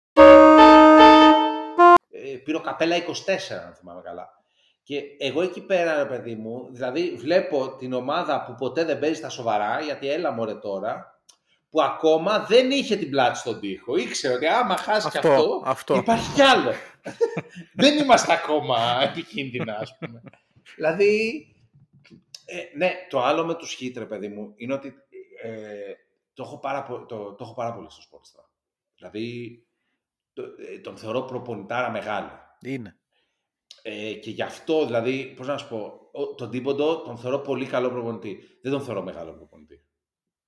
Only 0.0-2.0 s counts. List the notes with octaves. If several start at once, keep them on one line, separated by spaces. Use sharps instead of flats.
D#4 C#5
A4
A4
F4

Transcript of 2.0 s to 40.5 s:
Ε, πήρε ο καπέλα 24, αν θυμάμαι καλά. Και εγώ εκεί πέρα, ρε παιδί μου, δηλαδή βλέπω την ομάδα που ποτέ δεν παίζει στα σοβαρά, γιατί έλα μωρέ τώρα, που ακόμα δεν είχε την πλάτη στον τοίχο. Ήξερε ότι άμα χάσει και Αυτό, αυτό, αυτό. υπάρχει κι άλλο. δεν είμαστε ακόμα επικίνδυνα, ας πούμε. δηλαδή, ε, ναι, το άλλο με τους Heat, ρε παιδί μου, είναι ότι ε, το, έχω πάρα, πο- το, το έχω πάρα πολύ στο Sportstra. Δηλαδή, το, ε, τον θεωρώ προπονητάρα μεγάλη. Είναι. Ε, και γι' αυτό, δηλαδή, πώς να σου πω, ο- τον Τίμποντο τον θεωρώ πολύ καλό προπονητή. Δεν τον θεωρώ μεγάλο προπονητή.